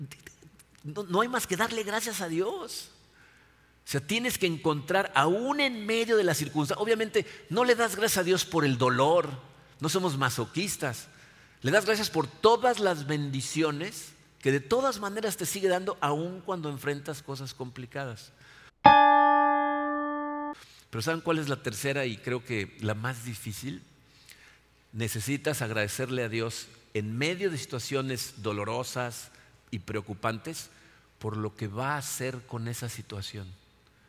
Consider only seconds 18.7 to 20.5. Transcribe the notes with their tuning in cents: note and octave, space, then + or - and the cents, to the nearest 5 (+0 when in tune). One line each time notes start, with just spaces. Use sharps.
D4 +0 G#5 +10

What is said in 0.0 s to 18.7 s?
no, hay más que darle gracias a Dios. O sea, tienes que encontrar, aún en medio de la circunstancia, obviamente no le das gracias a Dios por el dolor, no somos masoquistas, le das gracias por todas las bendiciones que de todas maneras te sigue dando, aún cuando enfrentas cosas complicadas.